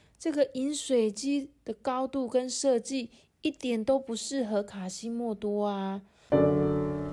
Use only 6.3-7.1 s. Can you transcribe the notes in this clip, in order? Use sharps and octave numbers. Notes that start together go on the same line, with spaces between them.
F#2 D3 D5